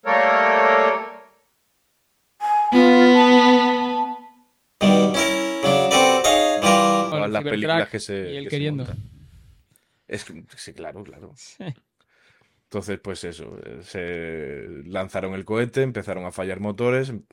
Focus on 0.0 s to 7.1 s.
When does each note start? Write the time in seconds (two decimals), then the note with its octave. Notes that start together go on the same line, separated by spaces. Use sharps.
0.06 G3 A3 A#3 A4 A#4 C#5
2.42 G#5
2.73 B3 F4
3.14 A5
4.81 G2 B2 D#3 G3
5.14 C#4 E4 A#4
5.63 C#3 F#3 D4
5.91 C4 F#4 G4 A4 B4 D5
6.24 D#4 G#4 C#5 D#5 F5
6.62 E3 G3 F4 G4 A#4